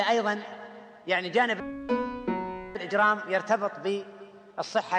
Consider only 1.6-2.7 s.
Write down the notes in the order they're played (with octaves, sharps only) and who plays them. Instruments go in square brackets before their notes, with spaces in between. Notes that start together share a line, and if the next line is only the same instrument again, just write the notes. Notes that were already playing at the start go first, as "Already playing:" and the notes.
Already playing: [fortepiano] C#4
B3 B4
F#3